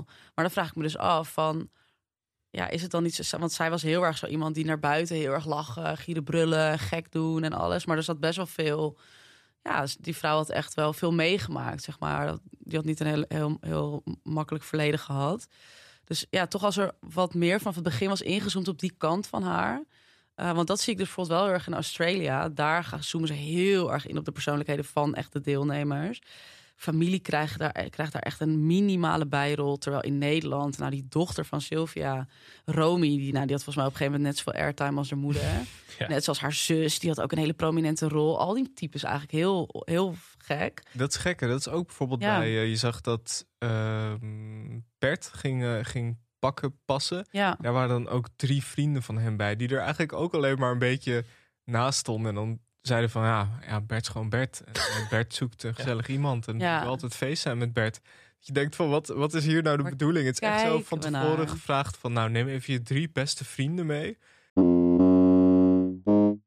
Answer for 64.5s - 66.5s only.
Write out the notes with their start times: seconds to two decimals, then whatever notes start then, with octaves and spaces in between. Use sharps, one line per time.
64.57 F#2
64.62 F2
64.99 F#2
66.07 G#2